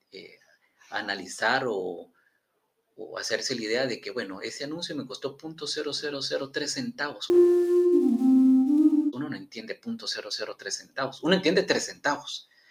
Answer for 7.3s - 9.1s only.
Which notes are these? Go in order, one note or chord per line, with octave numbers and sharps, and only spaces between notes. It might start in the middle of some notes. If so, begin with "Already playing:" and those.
Already playing: F4
D4
C4
A#3
C4
D4
D#4
D4